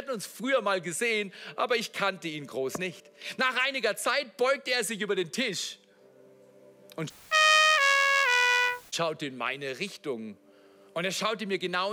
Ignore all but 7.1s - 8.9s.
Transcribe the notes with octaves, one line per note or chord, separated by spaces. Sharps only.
D#5
C#5
B4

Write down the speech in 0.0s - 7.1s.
hatten uns früher mal gesehen, aber ich kannte ihn groß nicht. Nach einiger Zeit beugte er sich über den Tisch und